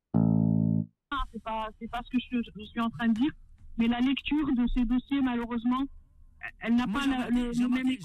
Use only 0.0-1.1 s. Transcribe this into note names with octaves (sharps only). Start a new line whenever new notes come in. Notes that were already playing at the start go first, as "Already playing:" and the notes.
A1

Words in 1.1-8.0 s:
hein. C'est pas, c'est pas ce que je, je suis en train de dire. Mais la lecture de ces dossiers, malheureusement, elle n'a pas la- le, le même remarqué- écho.